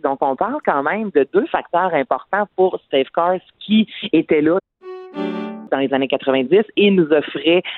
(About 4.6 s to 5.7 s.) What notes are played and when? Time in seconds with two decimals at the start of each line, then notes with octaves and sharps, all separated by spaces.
4.81 F#4
5.13 F#3 A3 D4 G4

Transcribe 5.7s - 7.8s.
dans les années 90 et nous offrait